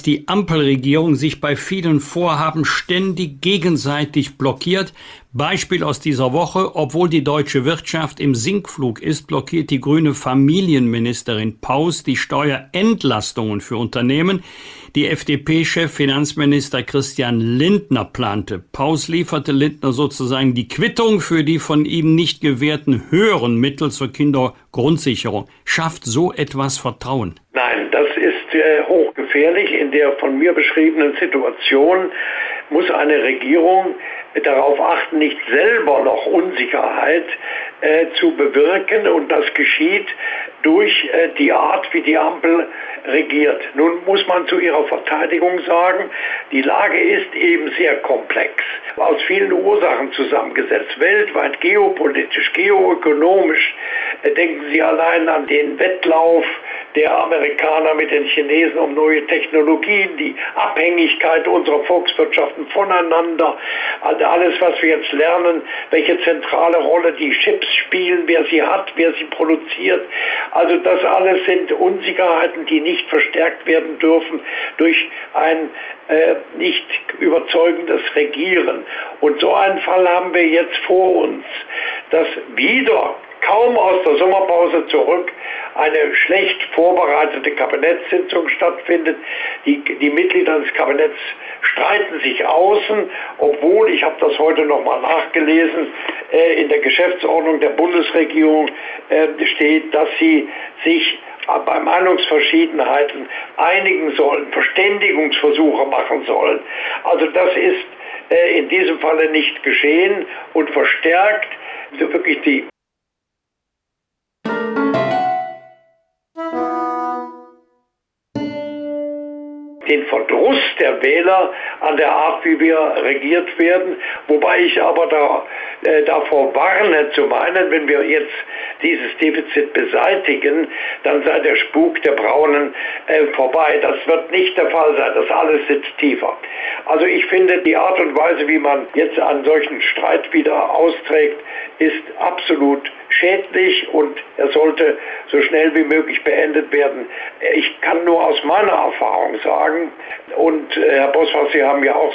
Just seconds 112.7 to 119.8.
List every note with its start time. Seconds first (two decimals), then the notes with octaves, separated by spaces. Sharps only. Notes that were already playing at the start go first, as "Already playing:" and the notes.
114.45 A3 D4 A#4
114.76 C#4 A4 A#4
114.94 C3 G3 F4 E5
115.11 F#5
116.38 E4
116.53 B3 E4 F4
118.35 D4